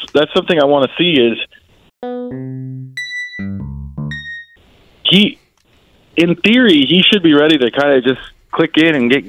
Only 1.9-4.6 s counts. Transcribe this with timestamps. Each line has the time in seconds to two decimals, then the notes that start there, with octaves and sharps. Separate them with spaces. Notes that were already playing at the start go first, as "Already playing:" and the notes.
2.03 B3
2.31 C3
2.97 B6
3.39 G2
3.60 C#2
3.98 D2
4.11 A#6